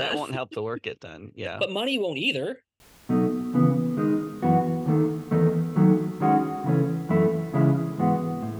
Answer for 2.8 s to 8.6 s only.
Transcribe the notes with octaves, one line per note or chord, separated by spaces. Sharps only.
B2 F#3 A3 D#4
D#2 C#3 E3 B3
D#3 G#3 D#4
F#2 E3 B3 F#4
D#2 D#3 A3
E2 D#3 A3 D#4
D#2 D#3 F#3 A3
D#3 G#3 C#4 F#4
C#3 E3 A3 C#4
F#2 E3 A3 E4
C#3 E3 G#3 C#4 E4
G#2 E3 G#3 B3 F#4
A2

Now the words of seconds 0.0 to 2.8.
that won't help the work get done. Yeah. but money won't either.